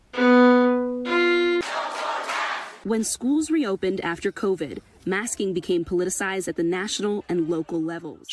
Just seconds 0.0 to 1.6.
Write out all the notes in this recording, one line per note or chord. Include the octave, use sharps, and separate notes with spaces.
B3
F4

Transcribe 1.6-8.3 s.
When schools reopened after COVID, masking became politicized at the national and local levels.